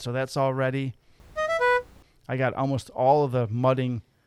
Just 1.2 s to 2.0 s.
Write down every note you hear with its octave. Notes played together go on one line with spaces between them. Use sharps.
D#5
E5
B4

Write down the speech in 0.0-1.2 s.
So that's all ready.